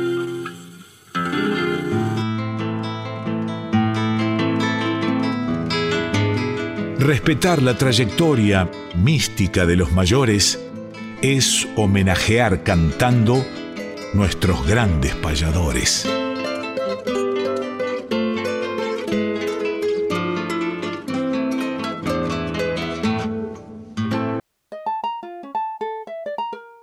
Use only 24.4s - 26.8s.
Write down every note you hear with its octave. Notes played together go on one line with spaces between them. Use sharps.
D#5
A5
A#5
F4
C#4
A5
A4
E5
D5
A#5
A#4